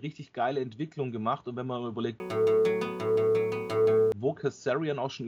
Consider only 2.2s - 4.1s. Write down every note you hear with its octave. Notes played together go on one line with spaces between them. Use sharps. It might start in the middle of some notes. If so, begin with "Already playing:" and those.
Already playing: F#3 B3
A2
A2
F#3
B3
A2
A2
F#3
B3
A2
A2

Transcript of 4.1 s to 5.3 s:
wo Kassarian auch schon